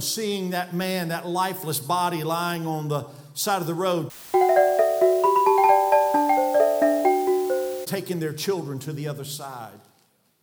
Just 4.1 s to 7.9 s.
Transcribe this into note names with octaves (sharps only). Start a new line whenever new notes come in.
F#4 G5
F#5
E5
D5 F#5
A4 E5
F#4 E5
G4 B5
B5
G4 A5
G5
A5
D5 G5
D5 A5
D4 A5
G5
C5
D5
A4 E5
D4 E5
F#4 G5
F#4
C5